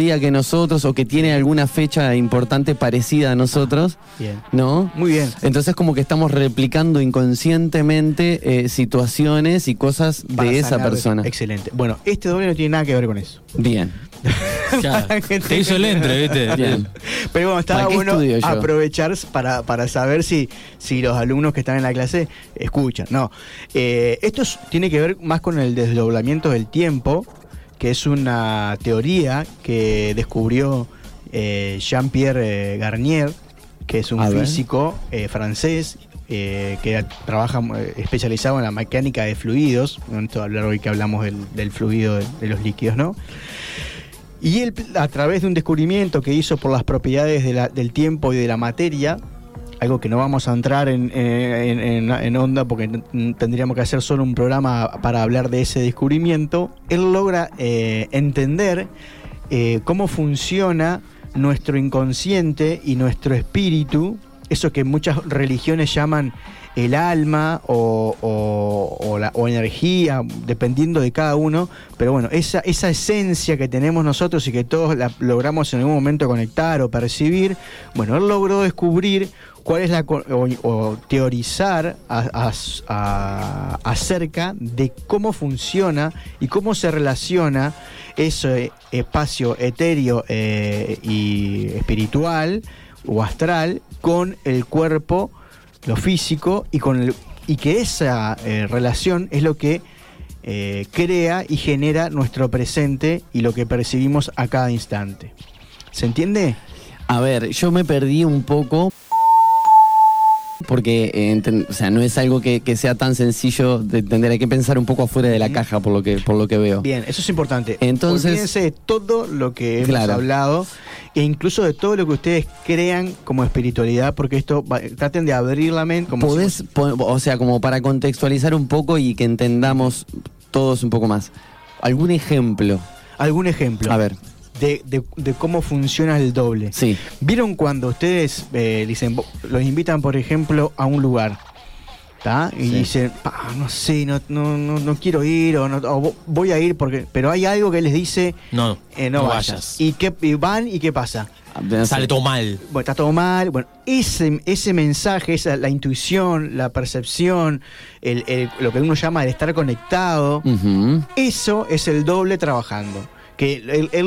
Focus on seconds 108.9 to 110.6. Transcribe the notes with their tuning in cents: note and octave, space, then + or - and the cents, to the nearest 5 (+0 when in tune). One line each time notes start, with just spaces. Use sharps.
A5 +35
A5 -10